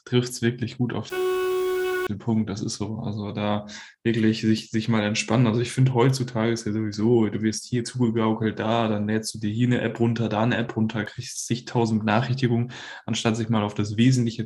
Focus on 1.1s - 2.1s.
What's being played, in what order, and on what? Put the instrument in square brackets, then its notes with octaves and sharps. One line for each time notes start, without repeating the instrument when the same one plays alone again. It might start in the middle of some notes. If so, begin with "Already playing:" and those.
[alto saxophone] F#4